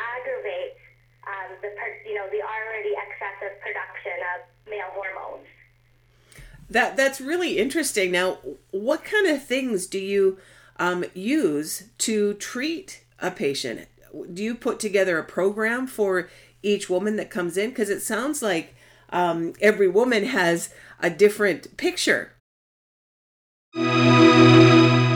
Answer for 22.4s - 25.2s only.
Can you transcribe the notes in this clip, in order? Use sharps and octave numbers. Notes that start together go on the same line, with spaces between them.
B2 E4 D#6